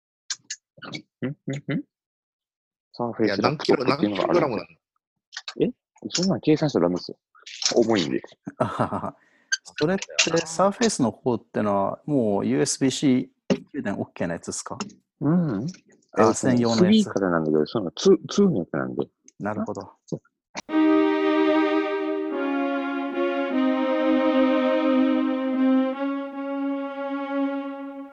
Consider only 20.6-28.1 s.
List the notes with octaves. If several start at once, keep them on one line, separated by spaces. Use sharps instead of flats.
D#4 G4
C#4 F4
C#4 F4
C4 D#4
C4
C#4
C#4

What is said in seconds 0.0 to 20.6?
ん？ん？ん？サーフけいや、ェイスラッ何キロ、何キログラムなの？そんなん計算したらダメですよ。重いんで。それってサーフェイスの方ってのはもう USB-C 給電 OK なやつですか？うん。あ専用のや3つからなんだけど、その2、2のやつなんで。なるほど。